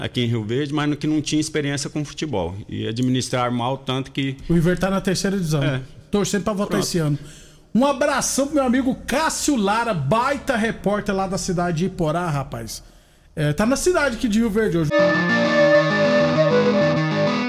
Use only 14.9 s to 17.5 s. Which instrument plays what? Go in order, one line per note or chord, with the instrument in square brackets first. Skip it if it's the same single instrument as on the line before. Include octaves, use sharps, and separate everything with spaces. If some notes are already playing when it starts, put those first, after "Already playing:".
Already playing: [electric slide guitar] D#4 [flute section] D5
[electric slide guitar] F3
F3
A#3
D#4
D#3
D#3
G#3
B3
D#3
[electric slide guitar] D#3 [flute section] D#5
[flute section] D5
[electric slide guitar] G#3 [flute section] B4
[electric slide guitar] B3 [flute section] B4
[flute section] D5
[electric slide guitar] D#3
D#3
G#3
B3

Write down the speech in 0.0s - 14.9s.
Aqui em Rio Verde, mas que não tinha experiência com futebol e administrar mal tanto que o Iver tá na terceira divisão. É. Torcendo para votar Pronto. esse ano. Um abração pro meu amigo Cássio Lara, baita repórter lá da cidade de Iporá, rapaz. É, tá na cidade aqui de Rio Verde hoje.